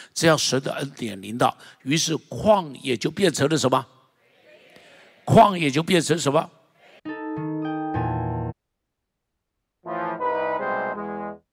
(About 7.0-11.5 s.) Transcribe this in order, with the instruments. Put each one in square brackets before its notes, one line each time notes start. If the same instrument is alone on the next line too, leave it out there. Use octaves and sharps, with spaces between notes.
[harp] D#4 A4
D#3
G5 D#6
E2 A#2 G#5 A5
[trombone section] A2 E3 F3
C2 D#4 B4
B1 C3 G3 G#3 G#4 C5
E2 G#3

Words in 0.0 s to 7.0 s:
只要神的恩典临到，于是旷野就变成了什么？旷野就变成什么？”